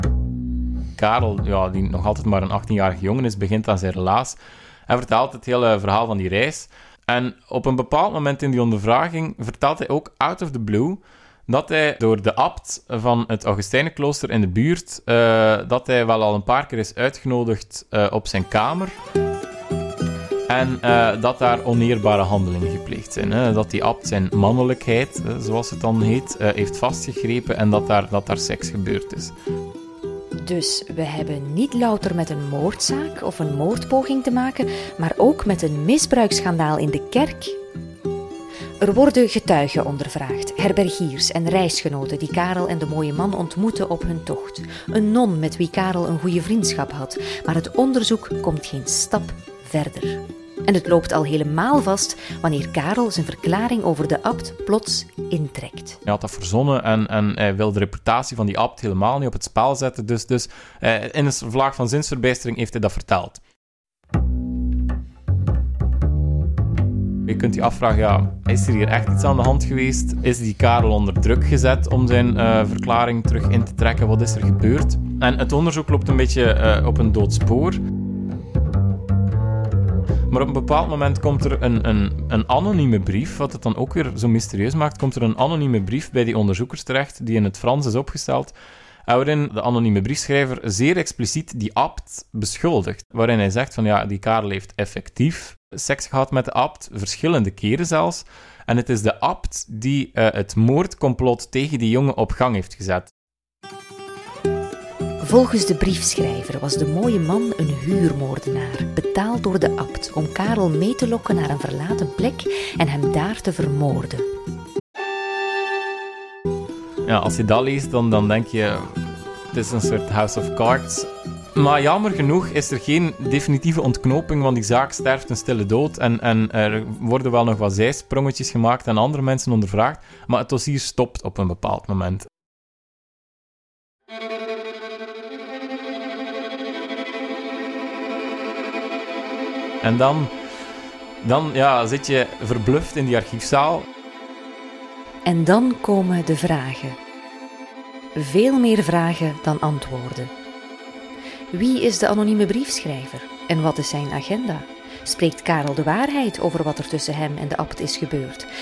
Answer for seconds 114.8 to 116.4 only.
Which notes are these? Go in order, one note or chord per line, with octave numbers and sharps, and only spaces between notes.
G4 A5